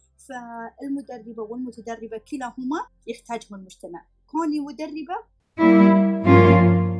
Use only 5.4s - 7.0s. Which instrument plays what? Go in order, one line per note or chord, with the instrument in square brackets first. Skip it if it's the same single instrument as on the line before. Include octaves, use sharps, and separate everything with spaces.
[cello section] G3 A#3 E4
G2 F3 A#3 C#4 F4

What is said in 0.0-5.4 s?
فالمدربة والمتدربة كلاهما يحتاجهم المجتمع كوني مدربة